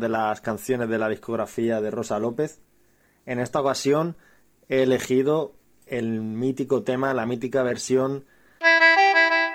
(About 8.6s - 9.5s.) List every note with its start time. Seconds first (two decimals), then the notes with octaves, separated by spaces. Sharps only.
8.64 E4
8.80 E4
8.97 G4
9.14 E4
9.30 E4